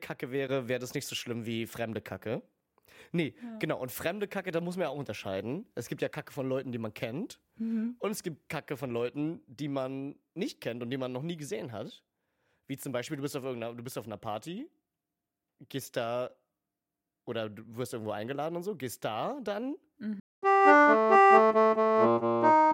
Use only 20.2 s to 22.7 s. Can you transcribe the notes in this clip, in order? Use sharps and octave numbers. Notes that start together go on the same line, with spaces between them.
G4
D4
A3
G4
A3
A3
A3
A#2
A#2
D#4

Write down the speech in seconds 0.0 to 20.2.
Kacke wäre, wäre das nicht so schlimm wie fremde Kacke. Nee, genau. Und fremde Kacke, da muss man ja auch unterscheiden. Es gibt ja Kacke von Leuten, die man kennt. Und es gibt Kacke von Leuten, die man nicht kennt und die man noch nie gesehen hat. Wie zum Beispiel, du bist auf irgendeiner, du bist auf einer Party, gehst da oder du wirst irgendwo eingeladen und so, gehst da dann